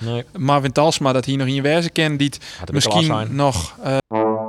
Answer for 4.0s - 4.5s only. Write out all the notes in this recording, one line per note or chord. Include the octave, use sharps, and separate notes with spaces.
A2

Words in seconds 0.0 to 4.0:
Nee. Marvin Talsma, dat hij nog in wezen kent, die misschien nog, uh,